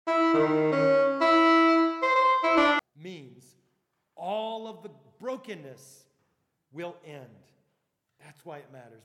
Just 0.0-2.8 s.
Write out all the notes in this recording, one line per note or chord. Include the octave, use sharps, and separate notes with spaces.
E4
D#3
C#4
E4
C5
C5
E4
D4